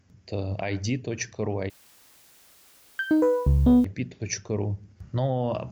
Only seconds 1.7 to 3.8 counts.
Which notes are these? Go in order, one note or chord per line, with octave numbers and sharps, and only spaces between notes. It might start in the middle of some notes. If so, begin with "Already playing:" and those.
G6
D#4
B4
C#2
B3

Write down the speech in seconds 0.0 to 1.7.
ID.ru,